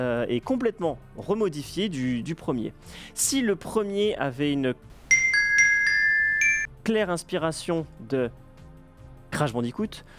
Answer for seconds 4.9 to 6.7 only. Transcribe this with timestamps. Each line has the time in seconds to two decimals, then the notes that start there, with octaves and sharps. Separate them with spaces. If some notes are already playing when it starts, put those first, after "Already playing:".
5.11 C7
5.34 G#6
5.58 C7
5.87 A6
6.41 D7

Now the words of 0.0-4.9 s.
et complètement remodifiée du premier. Si le premier avait une